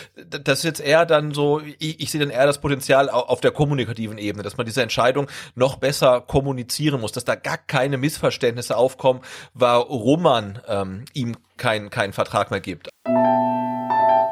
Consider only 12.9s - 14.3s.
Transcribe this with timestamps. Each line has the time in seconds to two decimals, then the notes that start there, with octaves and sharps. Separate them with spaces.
13.06 B2 B3 E5
13.16 A5
13.24 G5
13.90 A5
13.99 E5
14.09 G5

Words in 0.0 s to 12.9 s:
das ist jetzt eher dann so. Ich, ich sehe dann eher das Potenzial auf der kommunikativen Ebene, dass man diese Entscheidung noch besser kommunizieren muss, dass da gar keine Missverständnisse aufkommen, warum man ähm, ihm keinen keinen Vertrag mehr gibt.